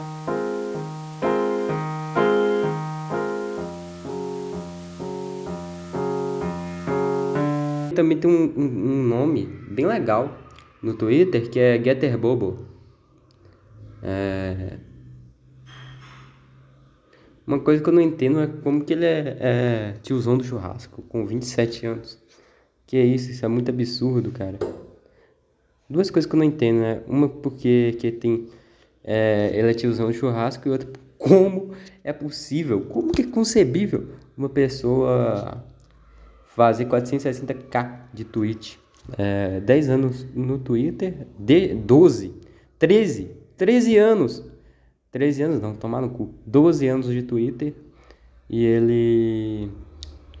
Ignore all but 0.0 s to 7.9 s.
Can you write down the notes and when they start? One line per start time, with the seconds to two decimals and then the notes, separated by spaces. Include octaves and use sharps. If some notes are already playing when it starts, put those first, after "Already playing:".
Already playing: D#3
0.27 G#3 C4 F4 A#4
0.74 D#3
1.22 G#3 C4 F4 A#4
1.69 D#3
2.15 G#3 C4 F4 A#4
2.63 D#3
3.10 G#3 C4 F4 A#4
3.57 F2
4.05 C#3 F#3
4.52 F2
4.99 C#3 F#3
5.46 F2
5.93 C#3 F#3
6.41 F2
6.87 C#3 F#3
7.35 D3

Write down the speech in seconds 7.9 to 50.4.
também tem um, um, um, nome bem legal no Twitter, que é Getter Bobo. É... Uma coisa que eu não entendo é como que ele é, é tiozão do churrasco, com 27 anos. Que é isso, isso é muito absurdo, cara. Duas coisas que eu não entendo, né? Uma porque que tem, é, ele é tiozão do churrasco e outra como é possível, como que é concebível uma pessoa fazer 460k de tweet, é, 10 anos no Twitter, de 12, 13, 13 anos, 13 anos não, tomar no cu, 12 anos de Twitter e ele